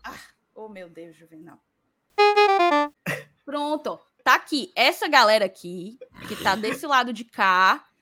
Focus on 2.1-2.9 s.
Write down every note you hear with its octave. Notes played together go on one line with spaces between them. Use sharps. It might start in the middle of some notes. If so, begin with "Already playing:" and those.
G#4
G#4
G4
F4
D4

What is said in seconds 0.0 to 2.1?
Ah, oh, meu Deus, Juvenal.